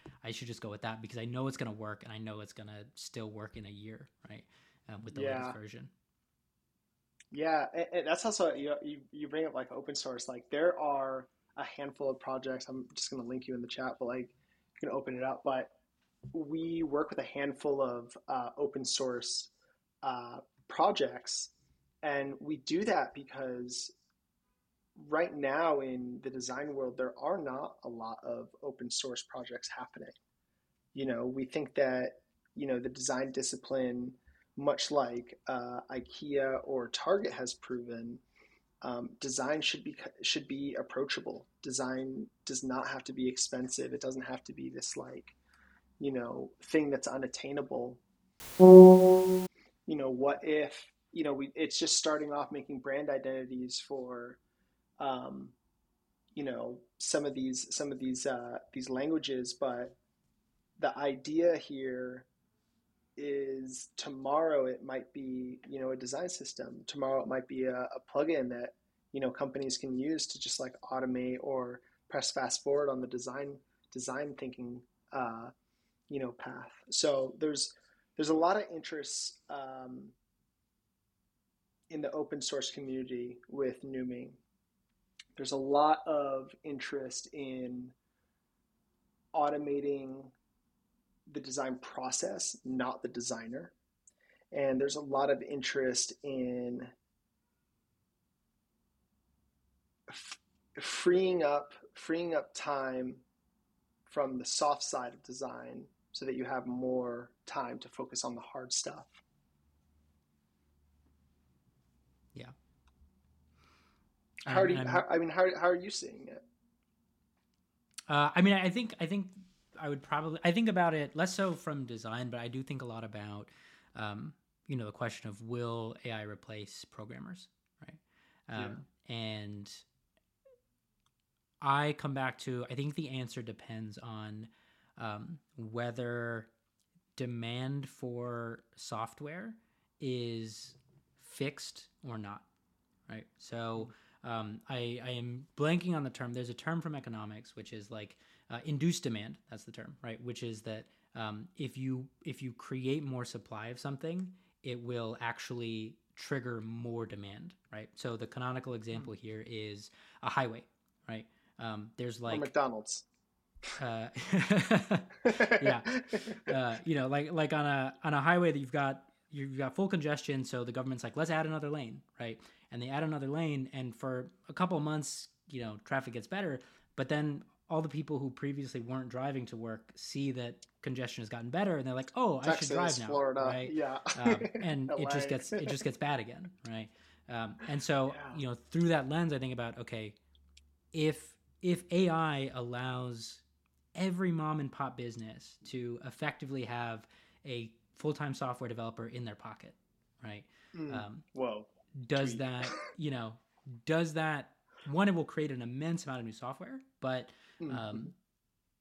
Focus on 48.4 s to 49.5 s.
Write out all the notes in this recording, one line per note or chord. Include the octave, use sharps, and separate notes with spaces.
F#3